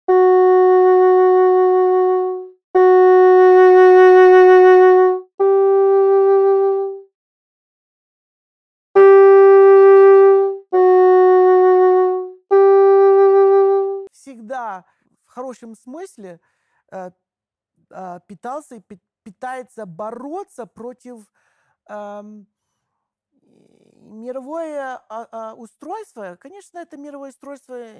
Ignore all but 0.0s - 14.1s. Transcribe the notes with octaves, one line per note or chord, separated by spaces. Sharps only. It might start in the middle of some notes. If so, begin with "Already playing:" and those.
F#4
F#4
G4
G4
F#4
G4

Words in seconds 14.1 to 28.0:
всегда в хорошем смысле э, э, питался и пытается бороться против э, мировое а, а, устройство, конечно, это мировое устройство